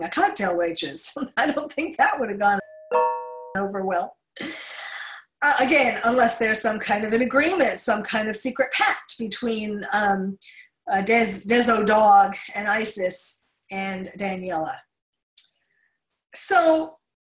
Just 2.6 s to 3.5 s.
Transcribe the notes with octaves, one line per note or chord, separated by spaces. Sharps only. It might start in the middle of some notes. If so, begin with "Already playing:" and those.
Already playing: D#5
B4 D#5 A#5 C#6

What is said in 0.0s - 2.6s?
a cocktail waitress. I don't think that would have gone